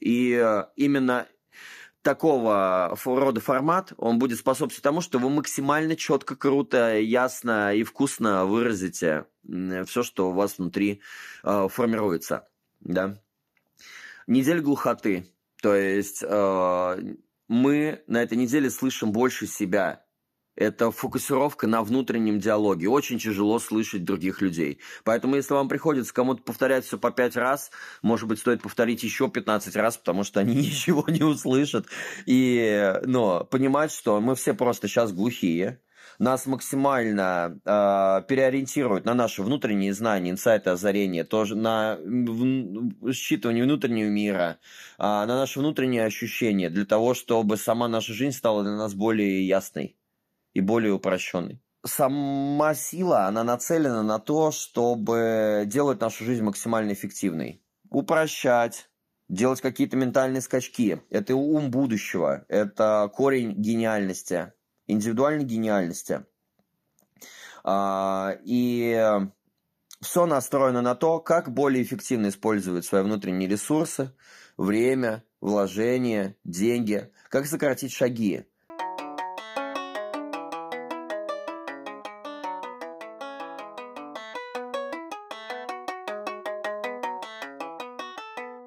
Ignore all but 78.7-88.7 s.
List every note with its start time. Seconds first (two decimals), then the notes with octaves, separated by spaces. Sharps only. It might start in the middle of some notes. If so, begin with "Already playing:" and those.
Already playing: E4
78.79 F#3
78.98 D3
79.18 F#3
79.38 A3
79.56 C#4
79.75 F#4
79.95 G#3
80.14 D4
80.33 E3
80.52 E3
80.72 B3
80.91 E4
81.10 G#3
81.29 D5
81.48 E4
81.68 C#3
81.86 G#3
82.05 G#3
82.25 D4
82.44 F#3
82.63 B3
82.81 E3
83.01 A3
83.21 C#4
83.40 E3
83.58 G#3
83.78 B3
83.96 D3
84.15 A3
84.35 B4
84.55 B3
84.74 C#5
84.92 E4
85.11 G#4
85.31 A3
85.50 B3
85.69 F#4
85.88 F#4
86.08 G#3
86.27 F#4
86.46 G#3
86.64 G#3
86.84 B3
87.03 F#3
87.22 A3
87.42 C#3
87.60 E3
87.80 B3
87.99 F#4
88.18 A4
88.37 B3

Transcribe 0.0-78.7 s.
И именно такого рода формат, он будет способствовать тому, что вы максимально четко, круто, ясно и вкусно выразите все, что у вас внутри э, формируется. Да? Неделя глухоты. То есть э, мы на этой неделе слышим больше себя, это фокусировка на внутреннем диалоге. Очень тяжело слышать других людей. Поэтому, если вам приходится кому-то повторять все по пять раз, может быть, стоит повторить еще 15 раз, потому что они ничего не услышат. И, но понимать, что мы все просто сейчас глухие, нас максимально э, переориентируют на наши внутренние знания, инсайты, озарения, тоже на в, считывание внутреннего мира, э, на наши внутренние ощущения, для того, чтобы сама наша жизнь стала для нас более ясной и более упрощенный. Сама сила, она нацелена на то, чтобы делать нашу жизнь максимально эффективной. Упрощать, делать какие-то ментальные скачки. Это ум будущего, это корень гениальности, индивидуальной гениальности. А, и все настроено на то, как более эффективно использовать свои внутренние ресурсы, время, вложения, деньги, как сократить шаги,